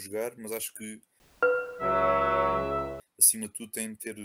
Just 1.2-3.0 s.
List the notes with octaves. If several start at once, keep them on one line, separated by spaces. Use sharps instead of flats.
B4
C#2 F#3 E5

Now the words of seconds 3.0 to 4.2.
acima de tudo têm de ter